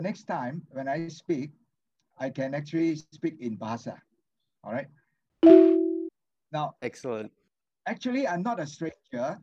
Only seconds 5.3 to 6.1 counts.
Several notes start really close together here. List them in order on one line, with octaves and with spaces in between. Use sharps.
E4 E5 F#4